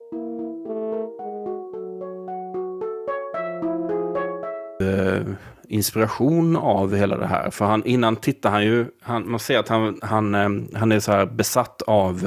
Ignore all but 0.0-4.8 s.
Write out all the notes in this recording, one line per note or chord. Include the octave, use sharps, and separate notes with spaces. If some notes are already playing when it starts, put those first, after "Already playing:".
Already playing: A#4
A#3 E4
E4
A3 G4
A#4
G#3 F#5
F#4
F#3 A4
C#5
F#5
F#4
A4
C#5
F3 E5
E4
G#4
C#5
E5